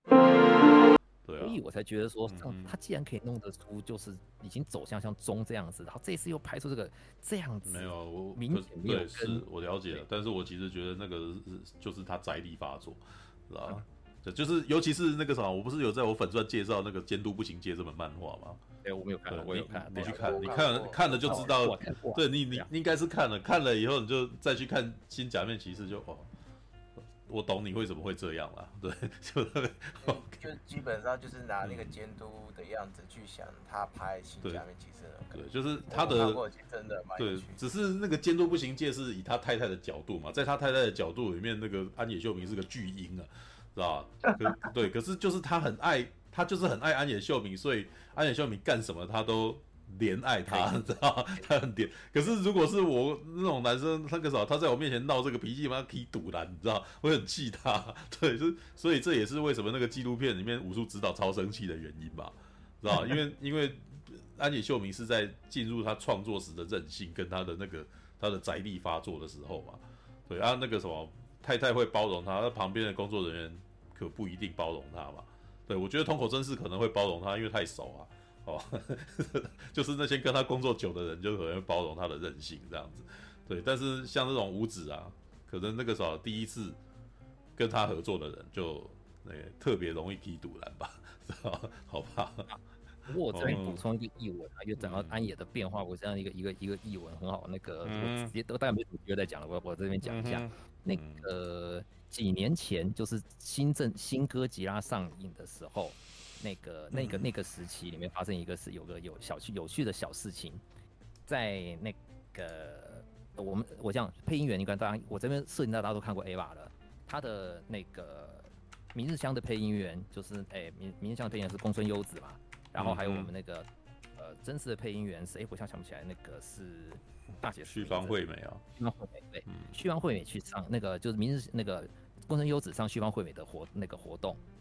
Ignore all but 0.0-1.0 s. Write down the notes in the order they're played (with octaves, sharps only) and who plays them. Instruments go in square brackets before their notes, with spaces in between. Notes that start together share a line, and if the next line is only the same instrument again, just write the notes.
[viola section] D3 F3 A#3 F4 A#4 [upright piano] C4
[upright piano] D4